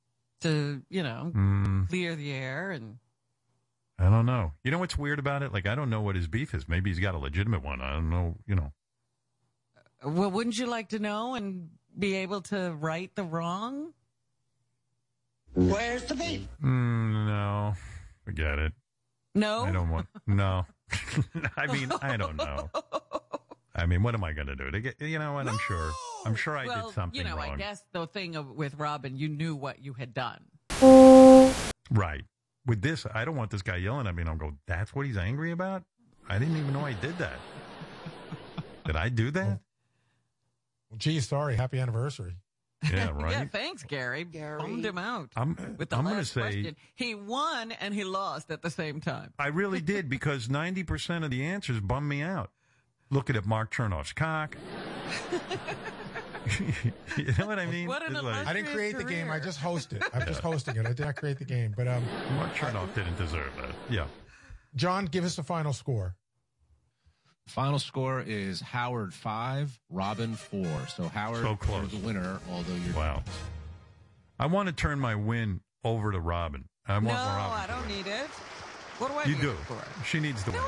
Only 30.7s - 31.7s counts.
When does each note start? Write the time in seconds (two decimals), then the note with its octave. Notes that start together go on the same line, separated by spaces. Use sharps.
30.83 C4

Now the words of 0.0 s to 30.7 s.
to, you know, Mm. clear the air and I don't know. You know what's weird about it? Like I don't know what his beef is. Maybe he's got a legitimate one. I don't know. You know. well, wouldn't you like to know and be able to right the wrong? Where's the beef? Mm, no, forget it. No. I don't want. No, I mean I don't know. I mean, what am I going to do? To get, you know what? I'm sure. I'm sure I well, did something you know, wrong. I guess the thing of, with Robin, you knew what you had done.